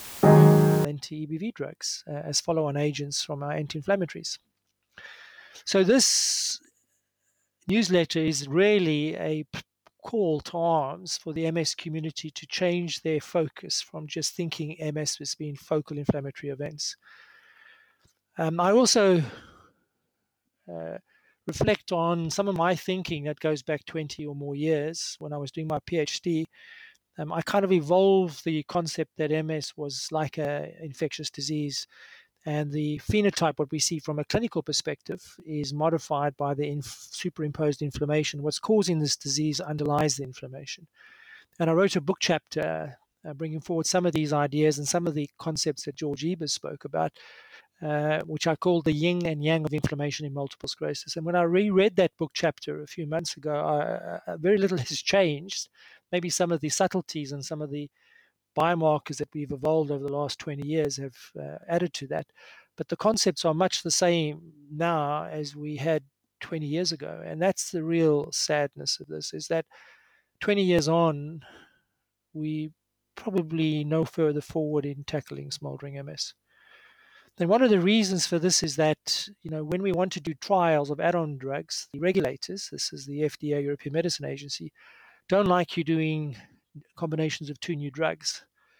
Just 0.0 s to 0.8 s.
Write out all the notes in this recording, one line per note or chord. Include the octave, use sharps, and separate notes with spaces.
G#2 D#3 F#3 G#4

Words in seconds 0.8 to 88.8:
anti-EBV drugs uh, as follow-on agents from our anti-inflammatories. So this newsletter is really a call to arms for the MS community to change their focus from just thinking MS as being focal inflammatory events. Um, I also uh, reflect on some of my thinking that goes back 20 or more years when I was doing my PhD. Um, I kind of evolved the concept that MS was like an infectious disease and the phenotype, what we see from a clinical perspective, is modified by the inf- superimposed inflammation. What's causing this disease underlies the inflammation. And I wrote a book chapter uh, bringing forward some of these ideas and some of the concepts that George Ebers spoke about, uh, which I called the yin and yang of inflammation in multiple sclerosis. And when I reread that book chapter a few months ago, I, uh, very little has changed. Maybe some of the subtleties and some of the biomarkers that we've evolved over the last 20 years have uh, added to that. But the concepts are much the same now as we had 20 years ago. And that's the real sadness of this is that 20 years on, we probably no further forward in tackling smoldering MS. Then one of the reasons for this is that you know when we want to do trials of add-on drugs, the regulators, this is the FDA, European Medicine Agency, don't like you doing combinations of two new drugs.